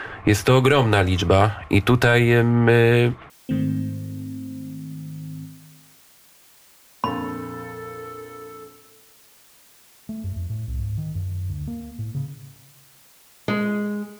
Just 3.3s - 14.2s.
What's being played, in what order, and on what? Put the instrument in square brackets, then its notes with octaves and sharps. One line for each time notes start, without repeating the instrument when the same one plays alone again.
[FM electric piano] G#2 D#3 A3 C4
[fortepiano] A#1 F2 [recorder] A4 [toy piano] B5
[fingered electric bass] A3
F#2
F2
A2
C2
G#2
D#3
F#2
D2
A#3
A2
C#3
[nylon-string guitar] G#3